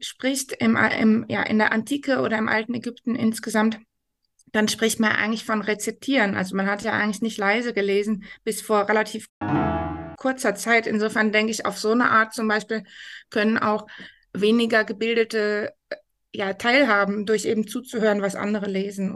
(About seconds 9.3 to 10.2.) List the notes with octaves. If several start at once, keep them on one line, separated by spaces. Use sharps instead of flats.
G#2
D3
E2